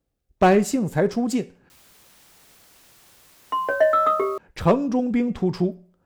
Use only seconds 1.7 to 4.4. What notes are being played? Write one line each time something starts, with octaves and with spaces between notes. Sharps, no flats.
C6
C#5
D#5
E6
D#6
G4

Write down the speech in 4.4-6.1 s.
城中兵突出。